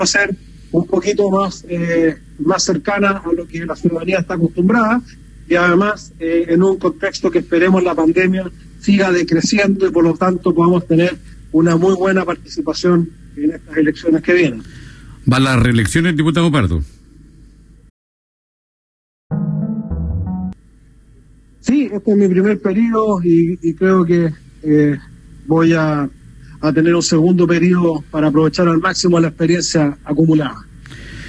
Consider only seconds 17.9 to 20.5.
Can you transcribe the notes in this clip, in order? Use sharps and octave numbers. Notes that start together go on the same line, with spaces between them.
D#3 F3 G#3
A3
D#2 E3
F#2
F#3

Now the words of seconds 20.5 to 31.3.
Sí, este es mi primer periodo y, creo que eh, voy a, a tener un segundo periodo para aprovechar al máximo la experiencia acumulada.